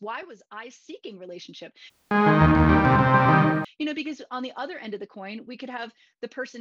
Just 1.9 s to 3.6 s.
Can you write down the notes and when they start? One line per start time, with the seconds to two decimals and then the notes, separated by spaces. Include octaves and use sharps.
2.11 G#3
2.26 D#3
2.41 D#2
2.55 D#2
2.69 G3
2.85 C3
2.99 C3
3.14 G3
3.28 D#3